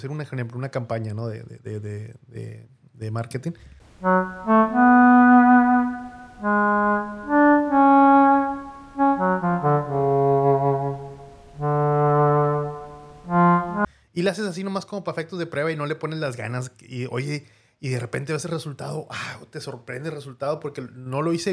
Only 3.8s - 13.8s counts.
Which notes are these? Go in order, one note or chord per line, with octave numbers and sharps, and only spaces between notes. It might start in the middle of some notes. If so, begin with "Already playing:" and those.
F#3
A3
B3
G#3
D4
C#4
C#4
F#3
F3
D3
C#3
D3
F3
G#3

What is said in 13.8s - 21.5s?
Y la haces así nomás como para efectos de prueba y no le pones las ganas. Y oye, y de repente ves el resultado, ah, te sorprende el resultado porque no lo hice